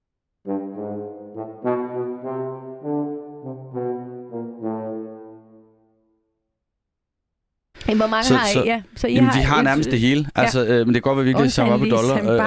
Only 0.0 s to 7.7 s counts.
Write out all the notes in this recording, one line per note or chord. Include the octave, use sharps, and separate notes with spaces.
G2
G#2
A2
B2
B2
C3
D3
C3
B2
A#2
A2